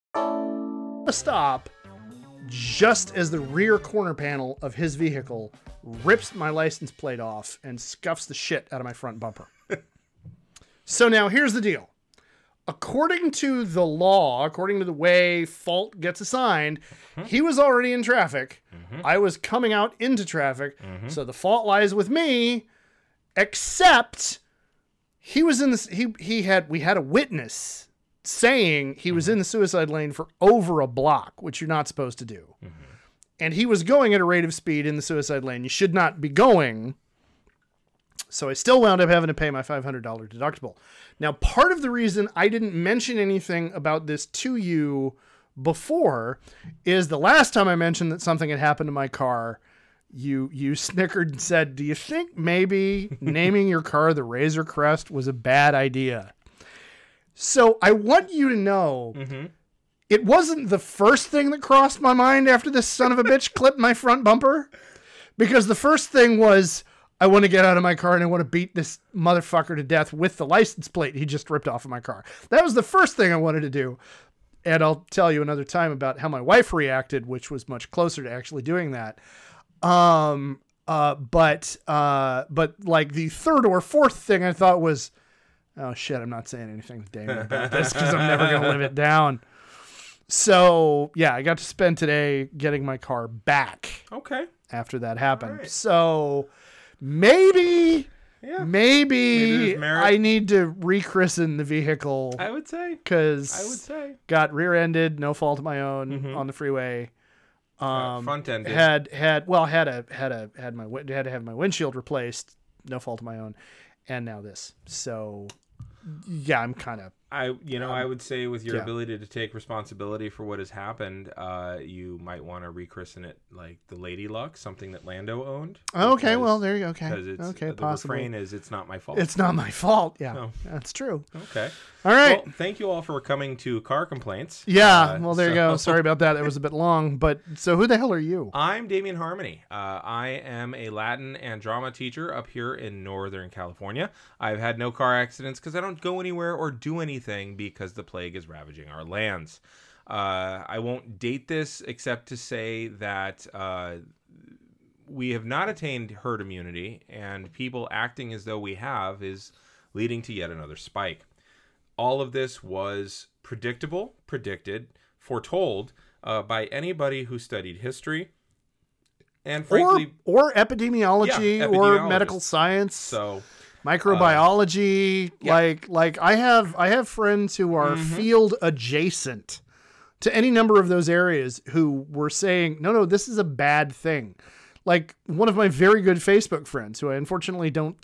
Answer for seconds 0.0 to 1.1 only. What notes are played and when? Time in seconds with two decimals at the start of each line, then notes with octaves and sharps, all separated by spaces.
0.14 A3 C#4 E4 A4 D5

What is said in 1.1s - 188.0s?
a stop just as the rear corner panel of his vehicle rips my license plate off and scuffs the shit out of my front bumper. so now here's the deal. According to the law, according to the way fault gets assigned, mm-hmm. he was already in traffic. Mm-hmm. I was coming out into traffic. Mm-hmm. So the fault lies with me except he was in this he he had we had a witness saying he was in the suicide lane for over a block which you're not supposed to do. Mm-hmm. And he was going at a rate of speed in the suicide lane. You should not be going. So i still wound up having to pay my $500 deductible. Now part of the reason i didn't mention anything about this to you before is the last time i mentioned that something had happened to my car you you snickered and said, "Do you think maybe naming your car the Razor Crest was a bad idea?" So I want you to know mm-hmm. it wasn't the first thing that crossed my mind after this son of a bitch clipped my front bumper, because the first thing was I want to get out of my car and I want to beat this motherfucker to death with the license plate he just ripped off of my car. That was the first thing I wanted to do. and I'll tell you another time about how my wife reacted, which was much closer to actually doing that. Um, uh, but uh, but like the third or fourth thing I thought was, oh shit, I'm not saying anything to Damon about this because I'm never gonna live it down. So yeah, I got to spend today getting my car back Okay. after that happened. Alright. So maybe, Yeah. maybe, merit. I need to rechristen the vehicle I would say. because I would say. got rear-ended, no fault of my own on the freeway. Um, front-ended. had had well had a had a had my had to have my windshield replaced, no fault of my own, and now this. So yeah, I'm kind of I, you know, I would say with your yeah. ability to take responsibility for what has happened, uh, you might want to rechristen it like the Lady Luck, something that Lando owned. okay. because- Well, there you go. Okay, Because it's okay, the refrain is it's not my fault. It's not my fault. Yeah, No. that's true. okay. All right. Well, thank you all for coming to car complaints. yeah. Uh, well, there you go. Sorry about that. It was a bit long. But so who the hell are you? I'm Damien Harmony. Uh, I am a Latin and drama teacher up here in Northern California. I've had no car accidents because I don't go anywhere or do anything because the plague is ravaging our lands. Uh, I won't date this except to say that uh, we have not attained herd immunity, and people acting as though we have is leading to yet another spike. All of this was predictable, predicted, foretold uh, by anybody who studied history. And frankly, or or epidemiology, Yeah, or medical science, so microbiology. yeah. Like like I have I have friends who are Mm-hmm. field adjacent to any number of those areas who were saying, no, no, this is a bad thing. Like one of my very good Facebook friends, who I unfortunately don't